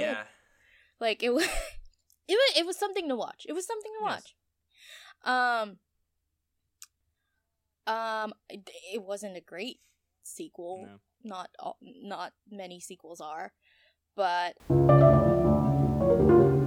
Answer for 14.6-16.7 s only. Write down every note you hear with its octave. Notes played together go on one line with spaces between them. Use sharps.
C#2
C#3 D5
E5
D2
D5
F3
D2
C#3
D2
F3 C#5
A#4
D2 G4
F4
C#3 G4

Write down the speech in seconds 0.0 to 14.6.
yeah, Like it was it was it was something to watch. It was something to Yes. watch. Um um it, it wasn't a great sequel. No. not all, not many sequels are. But